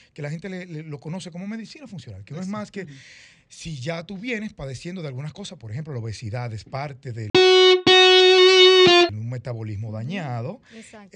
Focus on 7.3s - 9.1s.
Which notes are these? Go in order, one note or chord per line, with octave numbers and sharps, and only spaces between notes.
F#4
F#4
F4